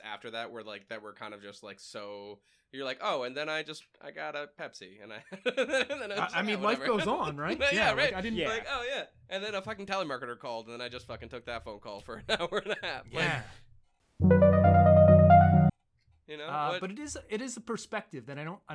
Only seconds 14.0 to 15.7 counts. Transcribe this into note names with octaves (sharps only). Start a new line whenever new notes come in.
F#2 D#3 F#3
B4
D5
D#5
F#2 D#3 F#3 F5
F5
D#5
D#5
F#2 D#3 F#3 D#5
D#5
F5
F#5
D#3 F#3